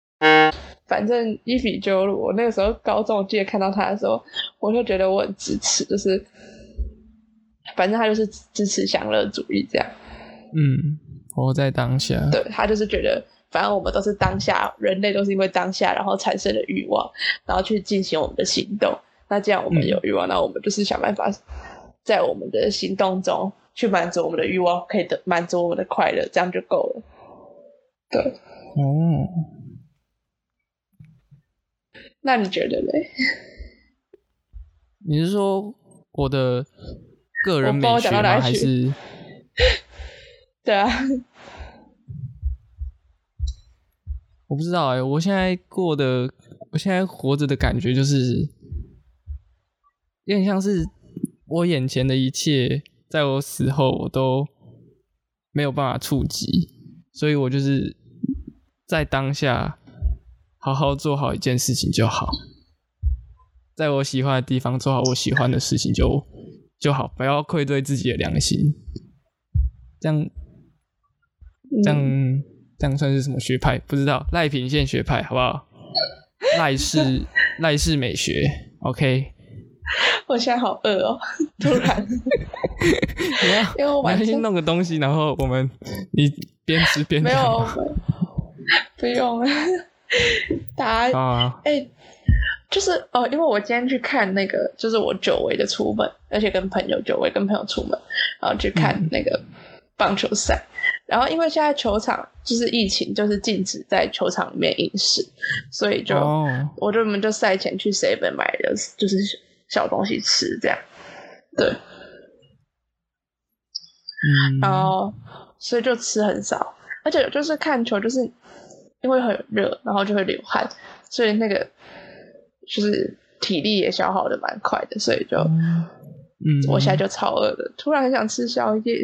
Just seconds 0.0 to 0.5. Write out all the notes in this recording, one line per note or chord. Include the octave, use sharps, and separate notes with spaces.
D#3